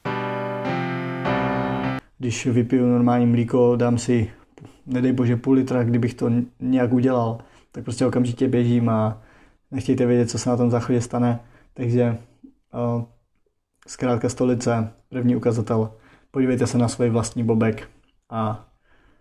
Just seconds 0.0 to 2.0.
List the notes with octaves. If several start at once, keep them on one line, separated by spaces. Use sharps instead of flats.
B2 G3 D4
C3 F3 C4
C2 B2 G3 C4
C3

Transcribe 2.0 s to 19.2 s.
Když vypiju normální mlíko, dám si, nedej bože, půl litra, kdybych to nějak udělal, tak prostě okamžitě běžím a nechtějte vědět, co se na tom záchodě stane. Takže uh, zkrátka stolice, první ukazatel, podívejte se na svůj vlastní bobek a